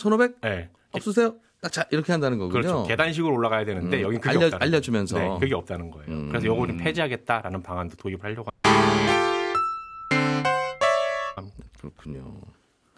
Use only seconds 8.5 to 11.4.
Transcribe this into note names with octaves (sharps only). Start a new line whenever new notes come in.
D2 A2 G#3 G4 A4 B5
F4 G4 A4 G5
E6
D3 C4 C7
C5 F#5
C#5 D5 E5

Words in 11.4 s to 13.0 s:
합니다. 그렇군요.